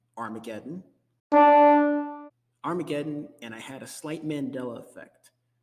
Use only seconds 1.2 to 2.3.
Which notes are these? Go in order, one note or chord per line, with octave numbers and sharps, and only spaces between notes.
D4